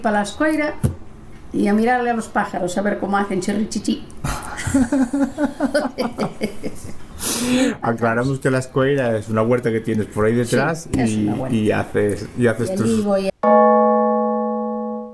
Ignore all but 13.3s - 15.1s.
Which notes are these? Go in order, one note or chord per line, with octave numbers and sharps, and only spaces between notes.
A3 B4 D#5 G#5 C#6 A6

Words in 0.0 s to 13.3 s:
para la escuela y a mirarle a los pájaros a ver cómo hacen chirrichichi. Aclaramos que la escuela es una huerta que tienes por ahí detrás Sí, y, y haces, y Y haces allí tus... voy